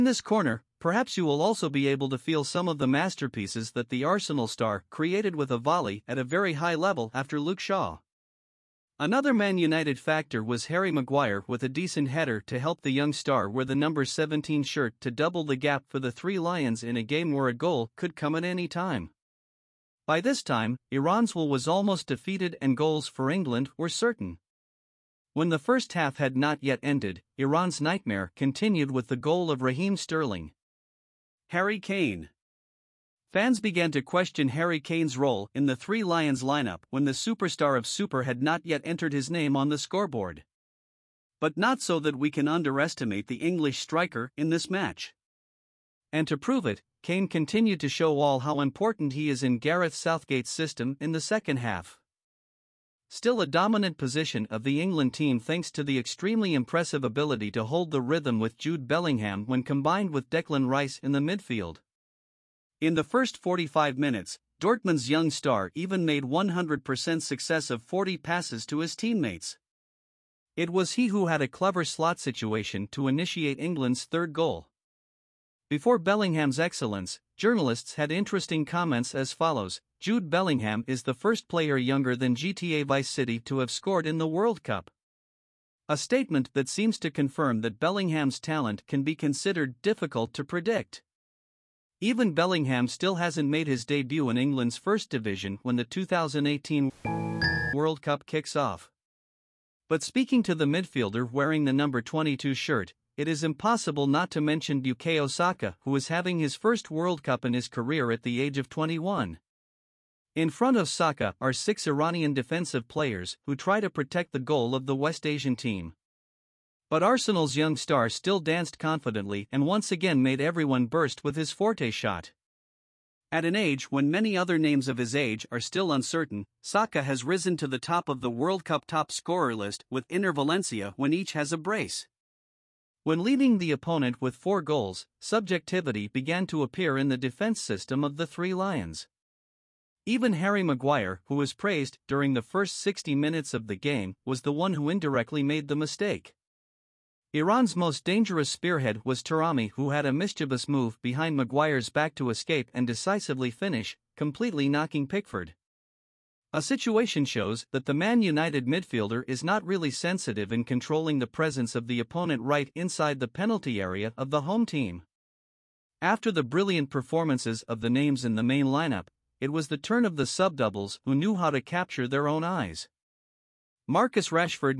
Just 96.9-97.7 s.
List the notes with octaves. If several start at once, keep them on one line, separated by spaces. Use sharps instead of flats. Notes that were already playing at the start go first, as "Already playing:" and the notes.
A2 E3 G#5 D7
E2 B2 D#3 G#6 A6